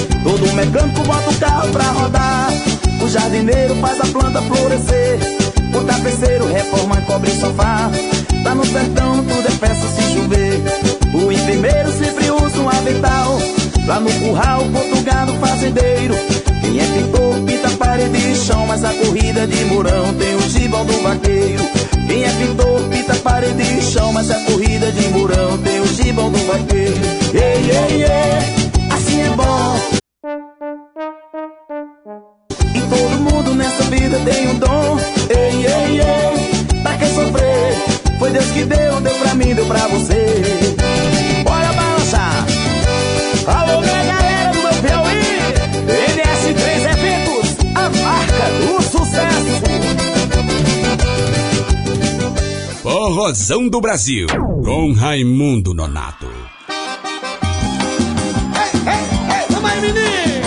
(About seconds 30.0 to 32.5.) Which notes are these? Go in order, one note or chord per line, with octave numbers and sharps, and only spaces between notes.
D4
D4
D#4
D#4
D4
G#3